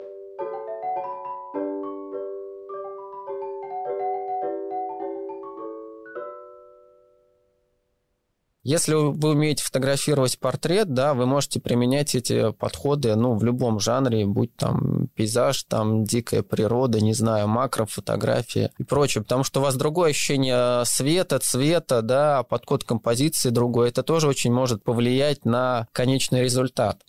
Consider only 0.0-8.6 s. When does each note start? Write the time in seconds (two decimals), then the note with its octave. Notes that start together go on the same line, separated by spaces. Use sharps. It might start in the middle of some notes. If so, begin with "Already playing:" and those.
Already playing: G4 B4 D5
0.39 F#4 A4 C#5 A5
0.53 G5
0.67 E5
0.82 F#5
0.96 F#4 C#5 A5
1.04 B5
1.12 A5
1.25 B5
1.54 D4 G4 B4 D5 A5
1.83 C#6
2.12 G4 B4 D5
2.69 G4 D5 D6
2.84 G5
2.98 B5
3.13 B5
3.27 G4 C#5 A5
3.42 A5
3.63 G5
3.70 F#5
3.85 G4 B4 D5
3.99 F#5
4.14 G5
4.28 F#5
4.42 E4 G4 B4 D5
4.71 F#5
4.89 A5
5.00 E4 G4 C#5 G5
5.15 G5
5.29 A5
5.43 C#6
5.57 E4 A4 C#5 C#6
6.06 F#6
6.15 F#4 B4 D5 E6